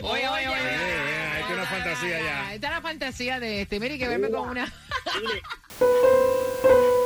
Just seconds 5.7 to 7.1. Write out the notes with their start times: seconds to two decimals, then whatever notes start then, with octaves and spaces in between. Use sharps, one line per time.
5.81 B4
6.03 C5
6.64 C5
6.69 B4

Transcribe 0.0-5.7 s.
Oye, oye, oye. Eh, hay una fantasía ya. Esta es la fantasía de este. Mire, que verme con una. Dile,